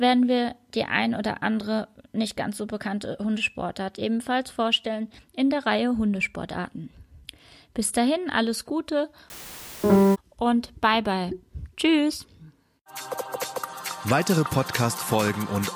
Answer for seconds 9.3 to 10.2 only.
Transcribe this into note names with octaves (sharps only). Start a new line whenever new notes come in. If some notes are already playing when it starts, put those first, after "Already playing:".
G#3
G3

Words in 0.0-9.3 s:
werden wir die ein oder andere nicht ganz so bekannte Hundesportart ebenfalls vorstellen in der Reihe Hundesportarten. Bis dahin alles Gute